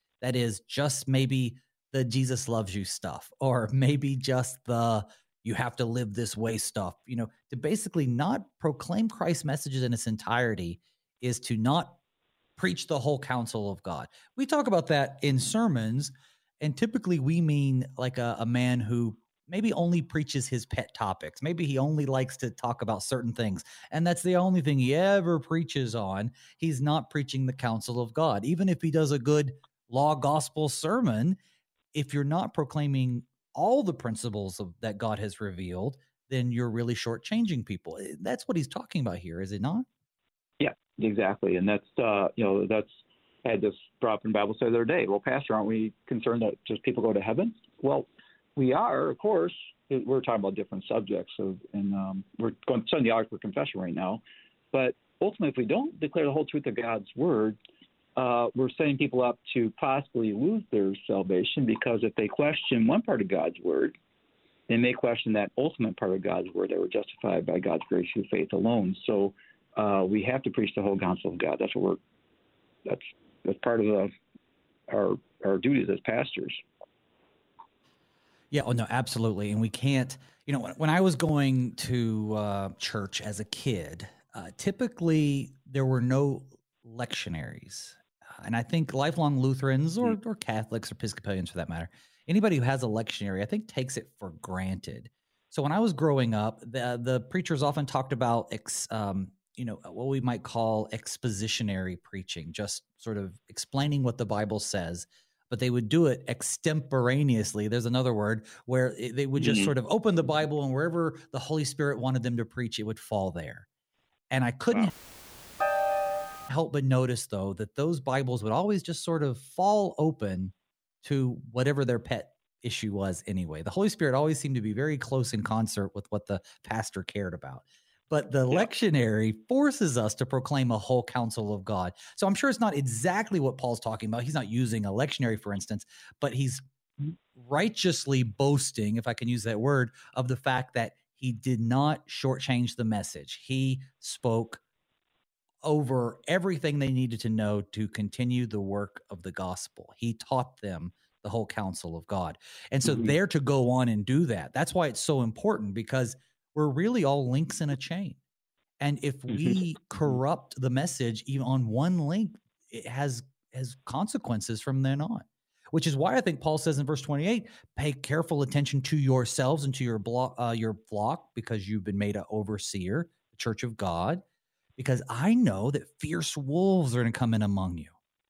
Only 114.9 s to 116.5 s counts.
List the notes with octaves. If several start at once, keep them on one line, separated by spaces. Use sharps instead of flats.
D5 D#5 G5 A5